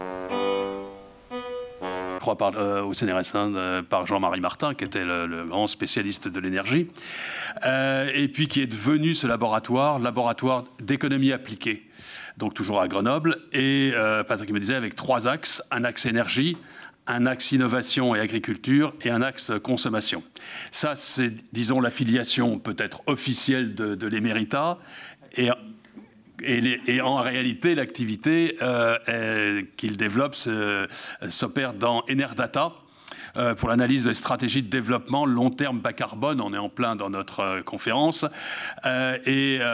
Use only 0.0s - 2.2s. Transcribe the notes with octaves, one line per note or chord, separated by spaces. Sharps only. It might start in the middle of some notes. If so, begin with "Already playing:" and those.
Already playing: F#2
G2 B3
B3
F#2 C#4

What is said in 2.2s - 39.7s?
crois, euh, au CNRS hein, par Jean-Marie Martin, qui était le, grand spécialiste de l'énergie, euh, et puis qui est devenu ce laboratoire, laboratoire d'économie appliquée. Donc toujours à Grenoble. Et Patrick me disait avec trois axes un axe énergie, un axe innovation et agriculture et un axe consommation. Ça, c'est, disons, l'affiliation peut-être officielle de, de l'émérita. Et et, en réalité, l'activité euh, qu'il développe s'opère dans Enerdata. Euh, pour l'analyse des stratégies de développement long terme bas carbone. On est en plein dans notre euh, conférence. et